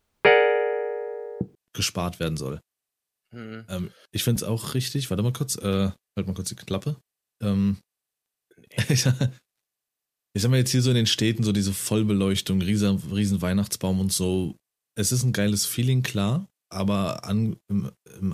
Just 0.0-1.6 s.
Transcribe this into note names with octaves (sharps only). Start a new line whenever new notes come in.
G#4 A#4 D5 F#5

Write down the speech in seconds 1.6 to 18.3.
gespart werden soll? Hm. Ähm, ich finde es auch richtig. Warte mal kurz, äh, halt mal kurz die Klappe. Ähm, ich, sag- ich sag mal jetzt hier so in den Städten, so diese Vollbeleuchtung, riesen, riesen Weihnachtsbaum und so. Es ist ein geiles Feeling, klar, aber an, im, im